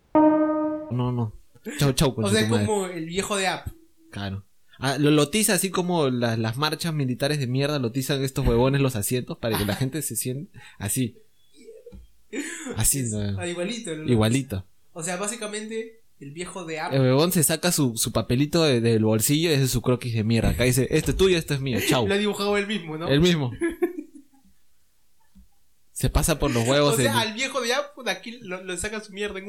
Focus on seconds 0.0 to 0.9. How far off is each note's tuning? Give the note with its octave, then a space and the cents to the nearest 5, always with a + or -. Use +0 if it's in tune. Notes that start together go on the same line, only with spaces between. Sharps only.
D#4 -10 D#5 -45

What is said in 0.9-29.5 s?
No, no. Chau, chau, O conche sea, es madre. como el viejo de App. Claro. Ah, lo lotiza así como las, las marchas militares de mierda lotizan estos huevones los asientos para que la gente se siente así. Así, ¿no? Ah, igualito. igualito. O sea, básicamente, el viejo de App. El huevón se saca su, su papelito de- del bolsillo y ese es su croquis de mierda. Acá dice, este es tuyo, este es mío, chau. Lo ha dibujado él mismo, ¿no? El mismo. Se pasa por los huevos. o sea, el- al viejo de App, de aquí lo, lo saca su mierda en